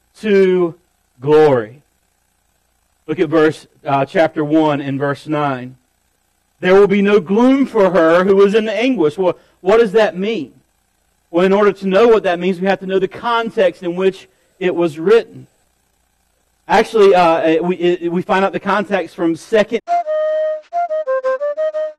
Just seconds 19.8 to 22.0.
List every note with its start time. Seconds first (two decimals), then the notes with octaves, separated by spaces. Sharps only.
19.89 F5
20.05 D#5
20.73 F5
20.89 D#5
21.07 C5
21.23 C5
21.40 D5
21.57 D#5
21.74 D#5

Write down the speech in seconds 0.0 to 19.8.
to glory. Look at verse uh, chapter 1 and verse 9. There will be no gloom for her who is in anguish. Well, what does that mean? Well, in order to know what that means, we have to know the context in which it was written. Actually, uh, we, it, we find out the context from 2